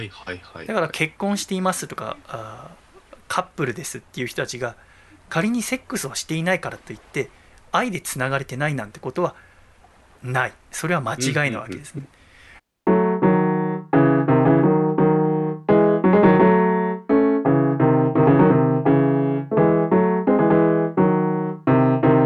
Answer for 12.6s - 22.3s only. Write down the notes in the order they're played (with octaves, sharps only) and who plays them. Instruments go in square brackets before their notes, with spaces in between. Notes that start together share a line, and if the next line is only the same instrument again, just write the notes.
[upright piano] F#3 A3
D#3 F#3
C#3 E3
C3 D#3
C#3 E3
D#3 F#3
D#3 F#3
E3 G#3
F#3
G#3
D#3 F#3
F#3 A3
A3 C#4
C#3 E3
C3 D#3
C3 D#3
C#3 E3
D#3 F#3
C3 D#3
C#3 E3
A3
E3 G#3
F#3 A3
G#3 C4
E3 G#3
E3 G#3
D#3 F#3
C3 D#3
C3 D#3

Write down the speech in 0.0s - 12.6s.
はい、はい、はい。だから結婚していますとかあーカップルですっていう人たちが仮にセックスをしていないからといって愛でつながれてないなんてことはないそれは間違いなわけですね